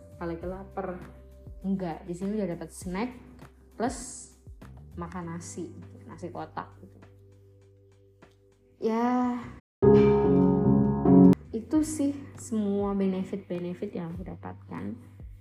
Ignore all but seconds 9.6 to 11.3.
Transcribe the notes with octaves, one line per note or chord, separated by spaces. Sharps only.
C#2 G#4
C#3 F#3
C#2
C#3 F#3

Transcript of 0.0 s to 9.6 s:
Kalau lapar enggak di sini udah dapat snack plus makan nasi. Nasi kotak gitu. Ya